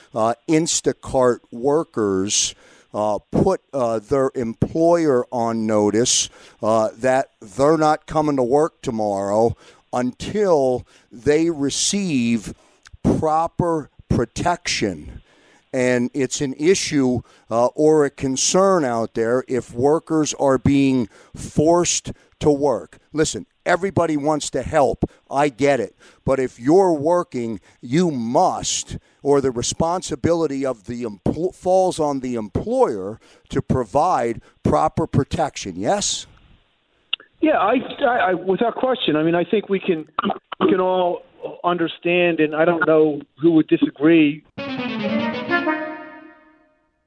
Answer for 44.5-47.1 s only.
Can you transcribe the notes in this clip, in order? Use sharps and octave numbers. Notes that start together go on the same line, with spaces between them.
C#4
C4
B3
A3
G#3 C#4
A3 D4
A#3 D#4
B3
C#4 F4
D#4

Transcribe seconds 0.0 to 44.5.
uh, Instacart workers uh, put uh, their employer on notice uh, that they're not coming to work tomorrow until they receive proper protection. And it's an issue uh, or a concern out there if workers are being forced to work. Listen, everybody wants to help. I get it. But if you're working, you must or the responsibility of the empl- falls on the employer to provide proper protection. Yes. Yeah, I, I, without question. I mean, I think we can we can all understand, and I don't know who would disagree.